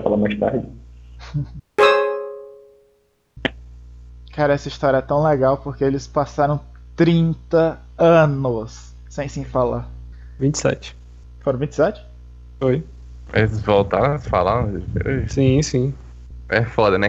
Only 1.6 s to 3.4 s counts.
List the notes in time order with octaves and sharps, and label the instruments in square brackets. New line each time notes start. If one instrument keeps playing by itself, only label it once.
[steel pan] G#4 C5 C#5 D#6 E6